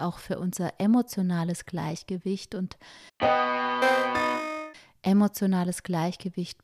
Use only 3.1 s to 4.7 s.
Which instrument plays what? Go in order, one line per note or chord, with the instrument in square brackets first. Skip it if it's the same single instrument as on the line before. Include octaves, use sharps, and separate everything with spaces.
[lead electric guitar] B2 B3 [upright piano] D#5 G5
[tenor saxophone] C4
[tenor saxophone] D#4 [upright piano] A6